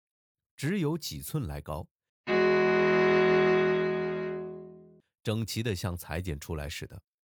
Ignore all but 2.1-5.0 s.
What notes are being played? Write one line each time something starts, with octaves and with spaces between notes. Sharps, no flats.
E2 G#3 F#4